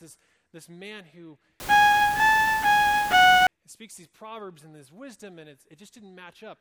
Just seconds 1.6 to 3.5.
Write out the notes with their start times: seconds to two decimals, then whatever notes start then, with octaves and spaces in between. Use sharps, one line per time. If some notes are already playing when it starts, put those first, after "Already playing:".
1.69 G#5
2.16 A5
2.63 G#5
3.10 F#5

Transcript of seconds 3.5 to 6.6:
speaks these proverbs and this wisdom and it just didn't match up.